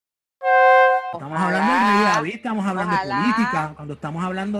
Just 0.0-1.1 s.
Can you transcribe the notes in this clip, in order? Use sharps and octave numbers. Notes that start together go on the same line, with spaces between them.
C5 F#5